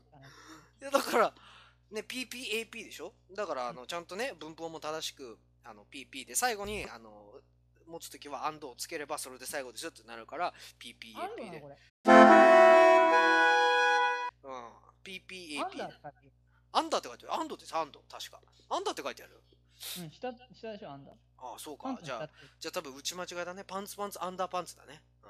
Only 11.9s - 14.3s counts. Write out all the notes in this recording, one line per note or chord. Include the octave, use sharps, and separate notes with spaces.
A3 C4 F4 A4
E4 F#4
B4 G#5